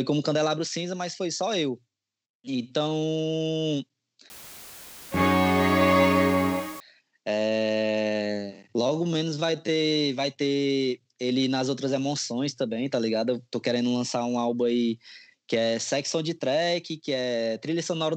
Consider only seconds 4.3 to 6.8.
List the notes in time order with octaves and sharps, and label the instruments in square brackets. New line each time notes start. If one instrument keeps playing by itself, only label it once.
[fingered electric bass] F#2 [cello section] D#4 G#4 C#5